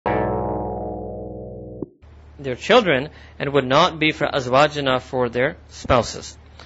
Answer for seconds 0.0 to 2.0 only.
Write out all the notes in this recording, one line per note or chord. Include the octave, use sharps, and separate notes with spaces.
B1 G#2 E4 A4 D5 A#5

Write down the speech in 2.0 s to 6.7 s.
their children, and would not be for azwajina for their spouses.